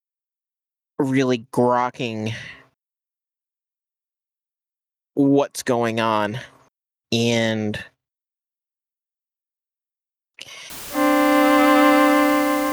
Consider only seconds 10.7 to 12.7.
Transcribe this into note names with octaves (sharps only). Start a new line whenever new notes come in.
C4 D4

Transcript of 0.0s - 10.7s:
really grokking what's going on and